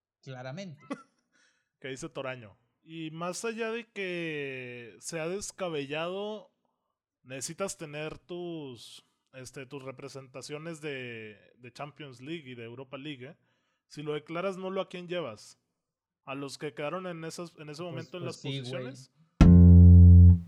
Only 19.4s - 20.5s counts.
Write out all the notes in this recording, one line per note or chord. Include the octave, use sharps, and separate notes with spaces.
F2